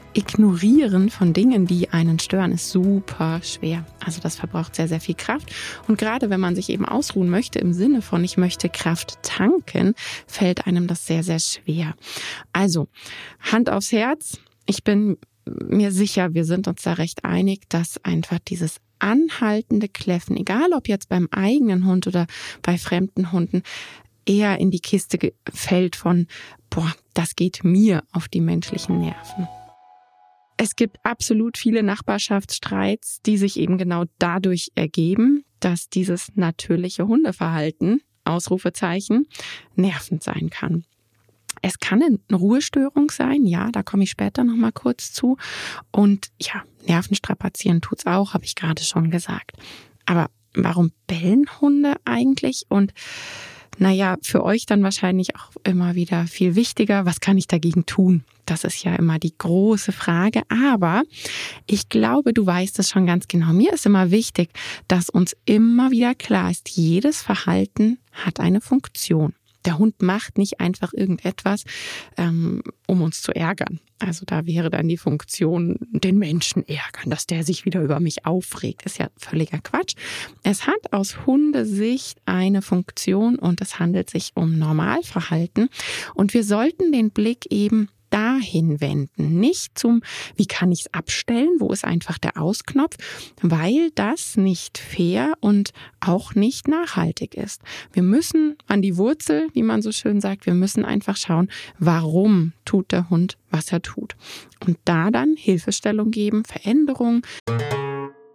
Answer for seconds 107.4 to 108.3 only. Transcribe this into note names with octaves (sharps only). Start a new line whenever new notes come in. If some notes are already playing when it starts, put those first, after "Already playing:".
A#2
D3
C#3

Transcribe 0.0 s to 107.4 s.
Ignorieren von Dingen, die einen stören, ist super schwer. Also das verbraucht sehr, sehr viel Kraft. Und gerade wenn man sich eben ausruhen möchte im Sinne von ich möchte Kraft tanken, fällt einem das sehr, sehr schwer. Also Hand aufs Herz. Ich bin mir sicher, wir sind uns da recht einig, dass einfach dieses anhaltende Kläffen, egal ob jetzt beim eigenen Hund oder bei fremden Hunden, eher in die Kiste fällt von, boah, das geht mir auf die menschlichen Nerven. Es gibt absolut viele Nachbarschaftsstreits, die sich eben genau dadurch ergeben, dass dieses natürliche Hundeverhalten, Ausrufezeichen, nervend sein kann. Es kann eine Ruhestörung sein, ja, da komme ich später nochmal kurz zu. Und ja, Nervenstrapazieren tut's auch, habe ich gerade schon gesagt. Aber warum bellen Hunde eigentlich? Und naja, für euch dann wahrscheinlich auch immer wieder viel wichtiger, was kann ich dagegen tun? Das ist ja immer die große Frage. Aber ich glaube, du weißt es schon ganz genau. Mir ist immer wichtig, dass uns immer wieder klar ist, jedes Verhalten hat eine Funktion. Der Hund macht nicht einfach irgendetwas, ähm, um uns zu ärgern. Also da wäre dann die Funktion, den Menschen ärgern, dass der sich wieder über mich aufregt. Ist ja völliger Quatsch. Es hat aus Hundesicht eine Funktion und es handelt sich um Normalverhalten. Und wir sollten den Blick eben dahin wenden, nicht zum, wie kann ich es abstellen, wo ist einfach der Ausknopf, weil das nicht fair und auch nicht nachhaltig ist. Wir müssen an die Wurzel, wie man so schön sagt, wir müssen einfach schauen, warum tut der Hund, was er tut. Und da dann Hilfestellung geben, Veränderung,